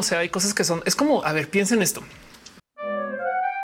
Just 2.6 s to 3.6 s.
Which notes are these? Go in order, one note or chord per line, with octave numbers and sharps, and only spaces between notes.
B2 G#3 B3 D5
C#5
C5
F5
F#5
G5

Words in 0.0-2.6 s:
O sea, hay cosas que son es como a ver, piensen esto.